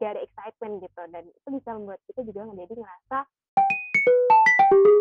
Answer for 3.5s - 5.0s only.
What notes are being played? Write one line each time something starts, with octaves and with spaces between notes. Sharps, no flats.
G5
D#7
C#7
B4
A5
B6
G5
G4
G#4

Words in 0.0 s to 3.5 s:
kayak ada excitement gitu, dan itu bisa membuat kita juga menjadi ngerasa,